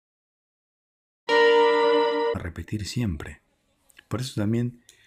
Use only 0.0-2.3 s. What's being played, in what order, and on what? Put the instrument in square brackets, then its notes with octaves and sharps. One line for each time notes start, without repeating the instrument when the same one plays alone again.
[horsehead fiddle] D4 B5 [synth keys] A#4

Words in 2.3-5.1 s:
a repetir siempre. Por eso también,